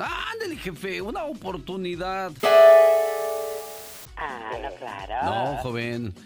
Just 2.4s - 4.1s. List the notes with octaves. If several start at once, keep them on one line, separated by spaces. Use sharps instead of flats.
G#4 A4 D5 E5 F#5 G#5